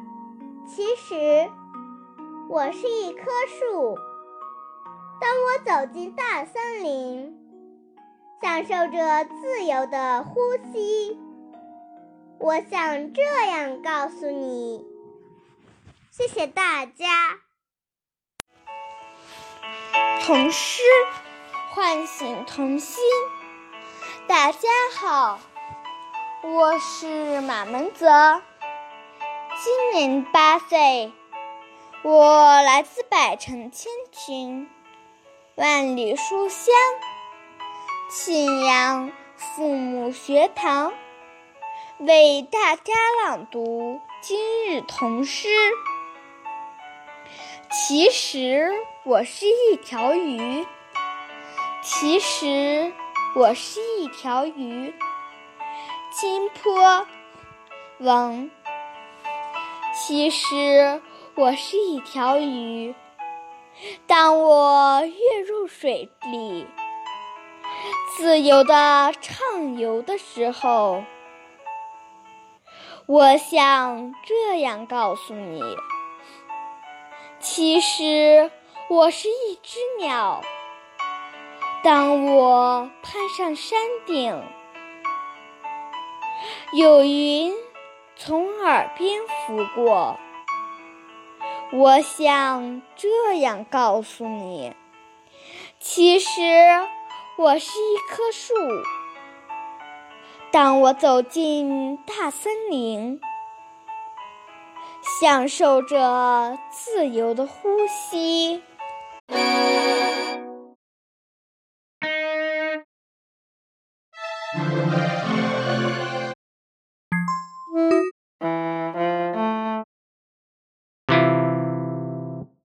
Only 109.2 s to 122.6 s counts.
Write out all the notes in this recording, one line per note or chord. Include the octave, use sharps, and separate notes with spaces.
B3 C#4 D#4 F#4 G#6 D7
D#4
E5 A5
D3 E3 F3 C5
D5 D#5 F5 G5
C3 A3 C5 D5 F#5 C#6
F4 C#5 D5 F#6
C5 G5
F3 G#6 C7
C6
E4
F#4 D#6
E3
F3
A3
C3 E3 E4 F4